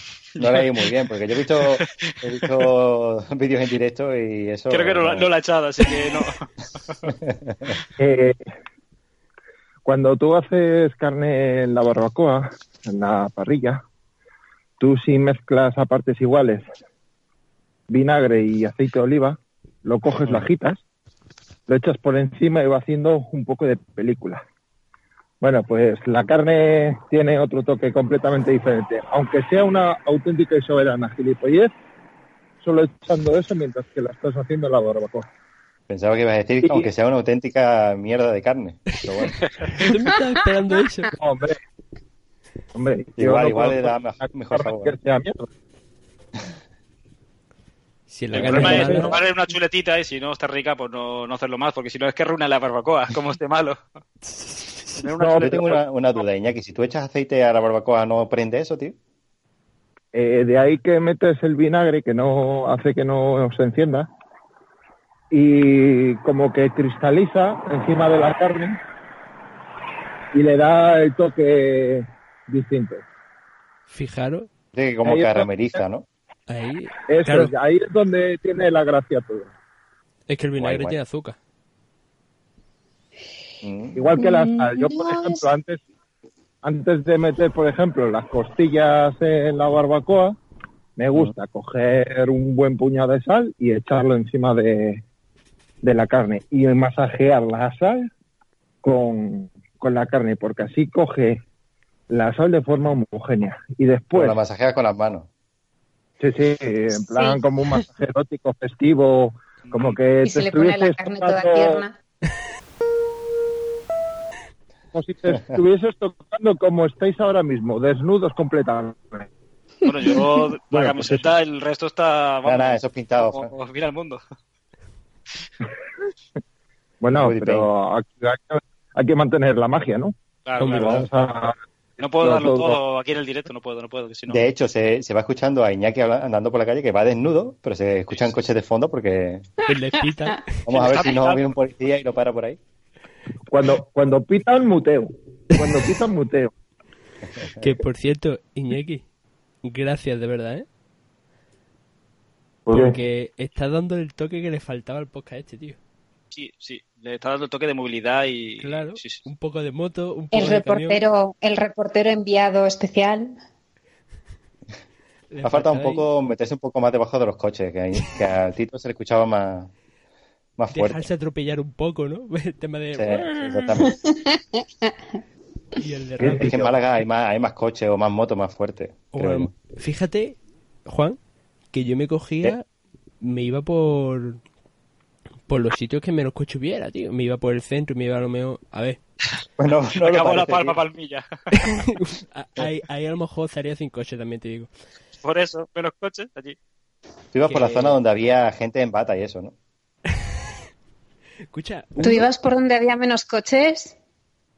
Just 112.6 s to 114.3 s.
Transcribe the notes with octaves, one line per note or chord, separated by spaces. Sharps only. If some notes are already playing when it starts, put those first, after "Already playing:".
A#4
E5